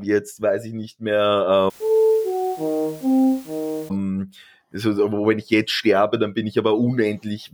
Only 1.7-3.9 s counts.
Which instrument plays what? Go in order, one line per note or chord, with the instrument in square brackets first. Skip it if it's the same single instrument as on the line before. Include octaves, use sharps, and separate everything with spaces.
[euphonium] A4
F#4
D#3
C4
D#3